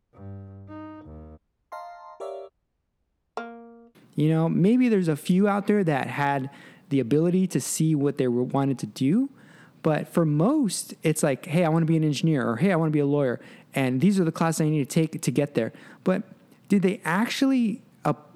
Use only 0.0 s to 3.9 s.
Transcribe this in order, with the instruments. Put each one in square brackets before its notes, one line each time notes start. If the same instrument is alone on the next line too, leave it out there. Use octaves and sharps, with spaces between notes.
[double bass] G2
D#4
D#2
[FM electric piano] D#5 F5 A5 A#5 C6
G4 A#4 C#5 D5 E5 F5
[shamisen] A#3